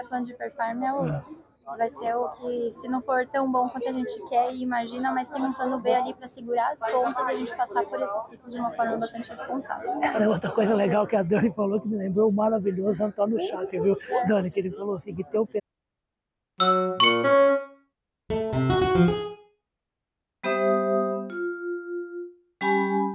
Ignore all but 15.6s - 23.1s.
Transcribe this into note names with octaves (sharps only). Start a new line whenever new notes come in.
F#3 E6
A#2 C#6 C#7
C#4
A3
C3
F#4
F#4
F3
G#4
G3 B3 G4 C5 E5 D#6
F4
G3 C#4 G4 G#5 B5